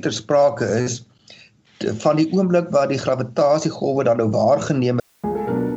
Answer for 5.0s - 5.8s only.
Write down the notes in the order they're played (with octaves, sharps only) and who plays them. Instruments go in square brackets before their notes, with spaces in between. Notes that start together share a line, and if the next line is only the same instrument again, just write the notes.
[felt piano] C#2 [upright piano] G#4
[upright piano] A4
[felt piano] B2 F#3 B3 D4 [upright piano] A#4
[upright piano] A#4